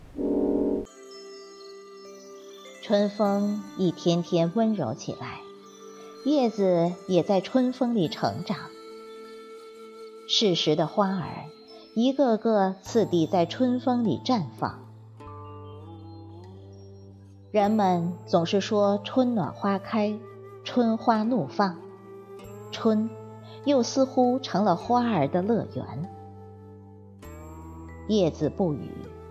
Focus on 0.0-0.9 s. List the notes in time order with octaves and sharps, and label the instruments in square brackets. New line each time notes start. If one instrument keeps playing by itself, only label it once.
[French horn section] G#3 B3 C#4 D4 F#4 A#4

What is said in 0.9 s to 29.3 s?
春风一天天温柔起来，叶子也在春风里成长。适时的花儿。一个个次第在春风里绽放。人们总是说春暖花开，春花怒放，春又似乎成了花儿的乐园。叶子不语，